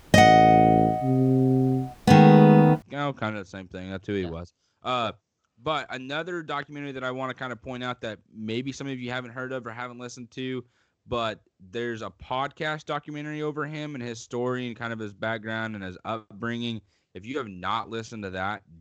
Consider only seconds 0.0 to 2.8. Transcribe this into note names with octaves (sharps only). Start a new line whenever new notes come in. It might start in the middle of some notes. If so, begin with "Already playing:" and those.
A1 D#5 F#5
C3
D#3 G#3 A3 B3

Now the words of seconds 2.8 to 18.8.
You No, kind of the same thing. That's who he yeah. was. Uh, but another documentary that I want to kind of point out that maybe some of you haven't heard of or haven't listened to, but there's a podcast documentary over him and his story and kind of his background and his upbringing. If you have not listened to that,